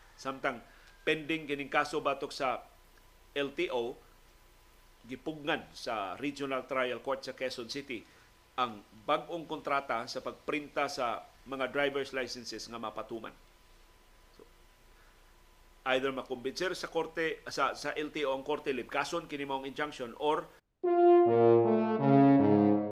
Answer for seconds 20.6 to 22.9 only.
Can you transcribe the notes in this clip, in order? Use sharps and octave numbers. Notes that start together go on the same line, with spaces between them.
F4
A#2
A3
C#3
G#2